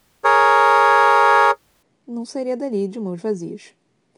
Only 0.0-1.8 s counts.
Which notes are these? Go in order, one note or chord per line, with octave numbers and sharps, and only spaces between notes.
G#4 A#4 C#5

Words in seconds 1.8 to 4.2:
Não sairia dali de mãos vazias.